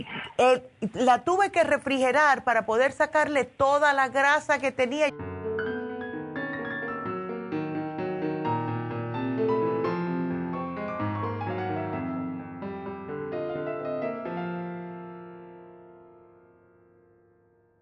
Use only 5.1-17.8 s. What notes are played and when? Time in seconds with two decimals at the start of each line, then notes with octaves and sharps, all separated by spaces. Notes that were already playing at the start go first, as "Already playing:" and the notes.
Already playing: D3
5.19 F#2
5.43 A3
5.59 F#6
5.66 B3 G6
5.89 B3
6.01 G#6
6.13 D#3
6.36 C#4 A6
6.53 A#6
6.59 A#3
6.65 G#6
6.70 A6
6.82 A#3
6.88 E6
7.05 F#3 E6
7.29 A#3
7.52 D#3
7.75 D#3
7.98 F#3
8.22 D#3
8.45 A#2 A#5
8.68 A#2
8.91 A#2
9.14 C3 A5
9.38 A3
9.49 B5
9.61 E3
9.84 F3 C6
10.07 C3
10.30 F2
10.53 C4 C#6
10.76 G#3
10.88 D6
10.99 G#2
11.15 C#6
11.23 A#3 C6
11.41 G#5
11.47 F#3 F5
11.58 F#5
11.69 D#3
11.76 E5
11.93 F2 E5
12.16 F2
12.39 F2
12.62 G3
12.86 G3
13.08 D3
13.32 F4 D#5
13.49 F5
13.55 D3
13.67 E5
13.79 C4
13.85 D#5
14.02 A#3 E5
14.25 F3
14.37 F5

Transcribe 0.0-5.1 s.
Eh, la tuve que refrigerar para poder sacarle toda la grasa que tenía.